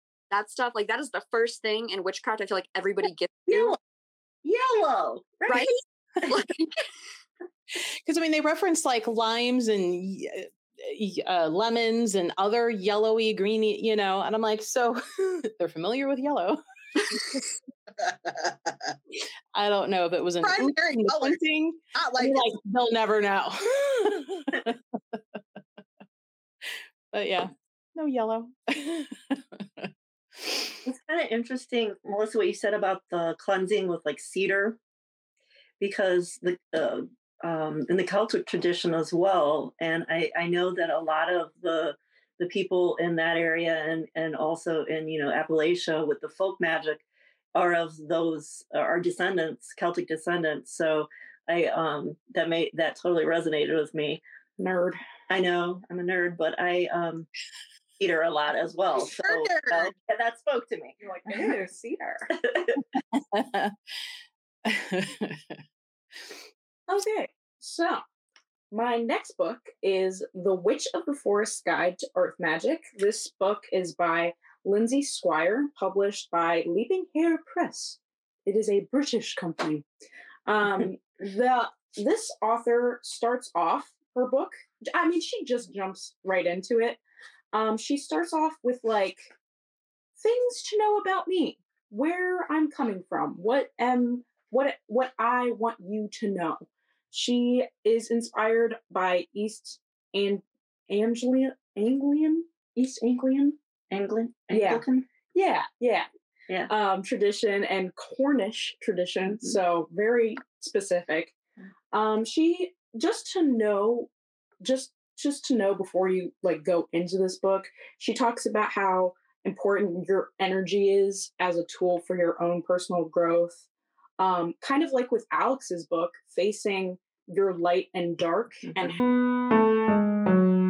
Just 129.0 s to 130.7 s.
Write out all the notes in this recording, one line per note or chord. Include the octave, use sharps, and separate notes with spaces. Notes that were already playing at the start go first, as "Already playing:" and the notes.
Already playing: B3
A3
G#3
F#3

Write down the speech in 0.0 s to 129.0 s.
That stuff, like that is the first thing in witchcraft. I feel like everybody gets Yellow. to, Yellow. right? Like, Because I mean, they reference like limes and y- y- uh, lemons and other yellowy, greeny, you know, and I'm like, so they're familiar with yellow. I don't know if it was an Primary oops in the color. printing. not I'm like like they'll never know. but yeah, no yellow. It's kind of interesting, Melissa, what you said about the cleansing with like cedar, because the uh, um, in the Celtic tradition as well, and I, I know that a lot of the the people in that area and and also in you know Appalachia with the folk magic are of those are descendants, Celtic descendants. So I um that made that totally resonated with me. Nerd. I know I'm a nerd, but I um cedar a lot as well. So uh, nerd. that spoke to me. You're like, ew, cedar. Okay, so my next book is The Witch of the Forest Guide to Earth Magic. This book is by Lindsay Squire, published by Leaping Hare Press. It is a British company. Um, the this author starts off her book. I mean, she just jumps right into it. Um, she starts off with like things to know about me, where I'm coming from, what am what what I want you to know. She is inspired by East and Anglian Anglian East Anglian Anglican? Yeah. Anglican? yeah yeah Yeah. um tradition and Cornish tradition Mhm. so very specific um she just to know just just to know before you like go into this book she talks about how important your energy is as a tool for your own personal growth um kind of like with Alex's book facing your light and dark and Mhm.